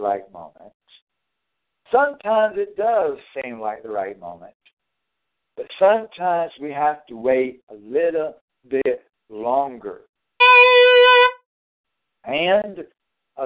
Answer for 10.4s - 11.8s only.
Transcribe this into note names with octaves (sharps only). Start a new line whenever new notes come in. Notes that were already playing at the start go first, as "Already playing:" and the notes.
Already playing: B4